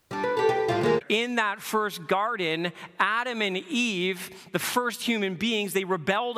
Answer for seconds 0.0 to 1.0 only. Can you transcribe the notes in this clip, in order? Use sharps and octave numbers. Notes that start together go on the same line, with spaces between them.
G3 D4
B4
G4 A4
G4
A2 G3 F4
D#2 G#3 A#3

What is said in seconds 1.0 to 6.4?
in that first garden, Adam and Eve, the first human beings, they rebelled